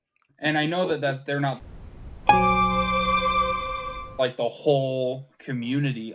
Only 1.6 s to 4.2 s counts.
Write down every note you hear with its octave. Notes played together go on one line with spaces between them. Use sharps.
A#1 F#3 C5 G#5 D6